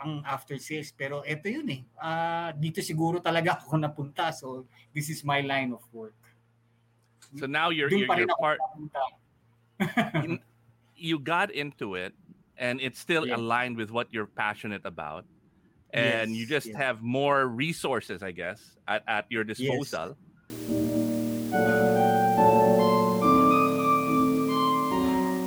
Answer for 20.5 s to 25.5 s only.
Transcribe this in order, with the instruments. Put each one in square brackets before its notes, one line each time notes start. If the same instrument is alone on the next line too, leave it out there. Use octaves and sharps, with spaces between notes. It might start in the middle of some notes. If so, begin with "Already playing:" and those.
Already playing: [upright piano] A#2 G3 A#3 D#4
A#2 G3 A#3 D#4 G4
[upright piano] A#2 F#3 A3 [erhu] F#5
[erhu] G5
[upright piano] A#2 F#3 A3 [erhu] A5
[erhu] C6
[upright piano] D#3 A3 C4 D#4 [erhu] D6
[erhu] D#6
D6
[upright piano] D#3 A3 C4 D#4 [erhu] D6
[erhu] C6
[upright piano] F#3 C4 F#4 [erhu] A#5